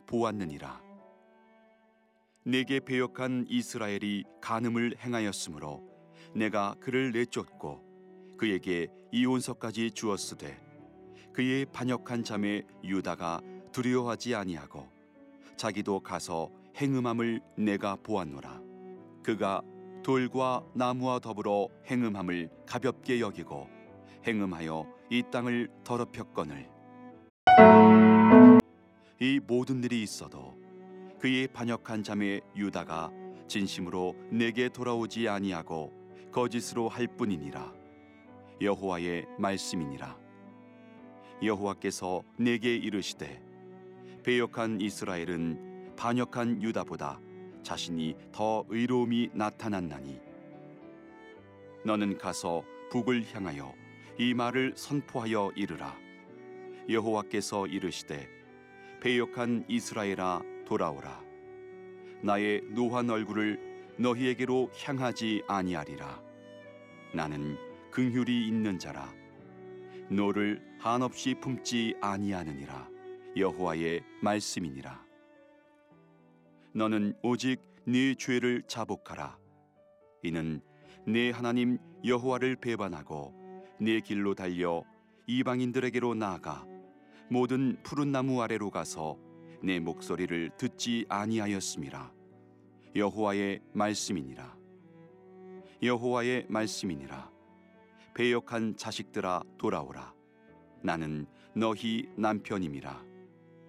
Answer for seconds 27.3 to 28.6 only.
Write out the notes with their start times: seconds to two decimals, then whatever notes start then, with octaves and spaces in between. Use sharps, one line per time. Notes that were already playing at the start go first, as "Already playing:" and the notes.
27.47 F#5
27.58 A2 F#3 A3 E5
28.30 B2 A3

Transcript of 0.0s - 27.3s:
보았느니라 내게 배역한 이스라엘이 간음을 행하였으므로 내가 그를 내쫓고 그에게 이혼서까지 주었으되 그의 반역한 자매 유다가 두려워하지 아니하고 자기도 가서 행음함을 내가 보았노라. 그가 돌과 나무와 더불어 행음함을 가볍게 여기고 행음하여 이 땅을 더럽혔거늘.